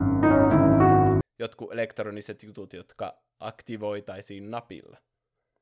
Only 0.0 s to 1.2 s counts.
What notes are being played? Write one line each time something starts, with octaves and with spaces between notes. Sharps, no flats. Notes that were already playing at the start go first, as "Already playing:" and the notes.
Already playing: G#1 F#2 D#3
D#4
C#4
D#4
G#1 F#2 D#3 E4
F#4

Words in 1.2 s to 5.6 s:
jotkut elektroniset jutut, jotka aktivoitaisiin napilla.